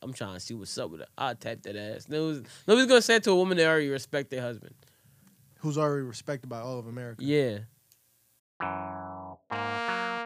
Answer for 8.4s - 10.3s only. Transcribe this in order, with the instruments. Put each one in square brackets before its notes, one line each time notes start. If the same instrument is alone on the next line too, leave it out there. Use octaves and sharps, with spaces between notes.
[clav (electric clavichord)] F#2 E3
[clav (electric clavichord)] G#2 [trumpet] A#3
[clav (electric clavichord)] F#3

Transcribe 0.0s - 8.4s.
I'm trying to see what's up with her. I'll tap that ass. Nobody's, nobody's gonna say it to a woman they already respect their husband. Who's already respected by all of America. Yeah.